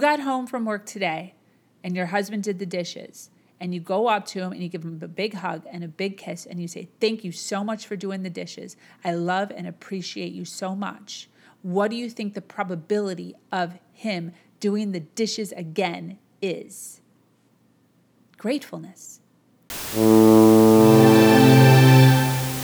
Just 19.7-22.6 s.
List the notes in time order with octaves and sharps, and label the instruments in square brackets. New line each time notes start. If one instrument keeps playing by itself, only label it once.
[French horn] A2
[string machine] C3 G5 A5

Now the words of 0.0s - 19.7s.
got home from work today and your husband did the dishes and you go up to him and you give him a big hug and a big kiss and you say, Thank you so much for doing the dishes. I love and appreciate you so much. What do you think the probability of him doing the dishes again is? Gratefulness.